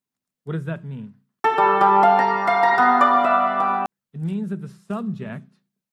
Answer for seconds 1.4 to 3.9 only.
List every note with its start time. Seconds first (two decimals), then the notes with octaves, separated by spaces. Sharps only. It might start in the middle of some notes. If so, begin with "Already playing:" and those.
1.44 A4
1.58 G3
1.81 G3
2.03 F5
2.19 A#5
2.47 F5
2.63 A#5
2.78 B3
3.01 D5
3.24 E5
3.60 G5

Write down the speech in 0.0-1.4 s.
What does that mean?